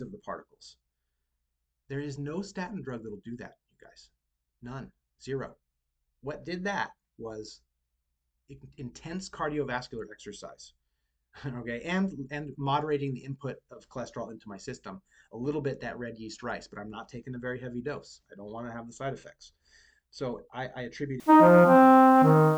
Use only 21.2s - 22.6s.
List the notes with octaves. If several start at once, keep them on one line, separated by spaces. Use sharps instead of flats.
D#4
F3
C4
D#3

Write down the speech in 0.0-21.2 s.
of the particles. There is no statin drug that'll do that, you guys. None. Zero. What did that was intense cardiovascular exercise. okay, and and moderating the input of cholesterol into my system. A little bit that red yeast rice, but I'm not taking a very heavy dose. I don't want to have the side effects. So I, I attribute